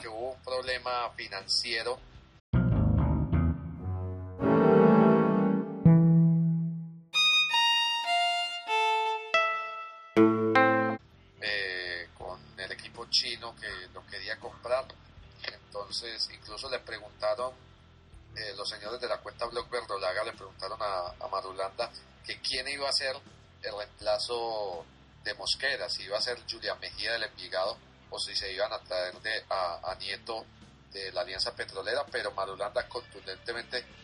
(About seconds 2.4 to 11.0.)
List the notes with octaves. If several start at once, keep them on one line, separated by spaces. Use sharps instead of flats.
B1 F3
G#1 D#2
G#1 D2 B2
E2 C#3
F#2
D#3 E3 G3 A3 A#3 C#4
E3
D#6
A#5
F5
A4
E5
A2
C4